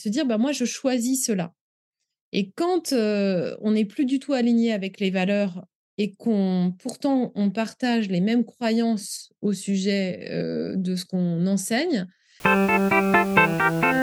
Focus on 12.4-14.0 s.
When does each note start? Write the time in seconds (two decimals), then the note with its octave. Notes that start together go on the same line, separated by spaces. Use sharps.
12.45 G3 A4 C5
12.68 F4 A4
12.91 G3 E4 G4
13.14 F4 A4
13.37 E3 A4 C5
13.60 G4 A#4
13.83 C4 F4 A4